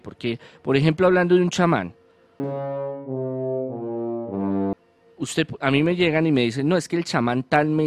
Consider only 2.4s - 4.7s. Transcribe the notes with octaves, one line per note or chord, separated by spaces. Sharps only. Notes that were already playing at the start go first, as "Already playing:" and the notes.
Already playing: C#3
C3
A#2
G2